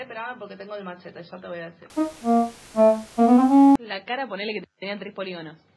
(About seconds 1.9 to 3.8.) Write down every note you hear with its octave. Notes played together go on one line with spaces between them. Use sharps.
D#4
A#3
A3
A#3
B3
C4
C#4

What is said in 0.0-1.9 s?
Espera, porque tengo el machete, ya te voy a decir.